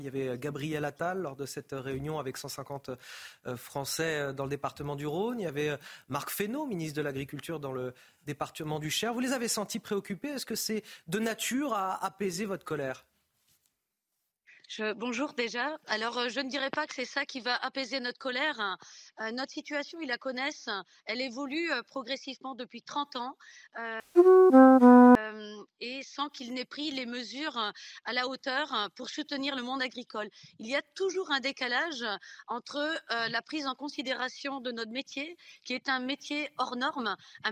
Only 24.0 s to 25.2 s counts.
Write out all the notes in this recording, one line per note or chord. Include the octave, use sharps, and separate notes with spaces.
F4
F#4
C4
B3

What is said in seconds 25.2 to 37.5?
et sans qu'il n'ait pris les mesures à la hauteur pour soutenir le monde agricole. Il y a toujours un décalage entre la prise en considération de notre métier, qui est un métier hors norme, un